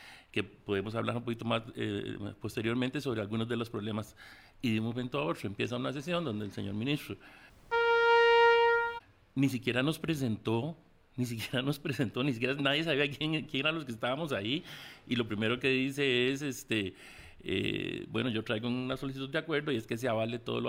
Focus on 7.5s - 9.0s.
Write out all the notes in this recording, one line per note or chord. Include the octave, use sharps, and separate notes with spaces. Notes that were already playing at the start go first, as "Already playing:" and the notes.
A#4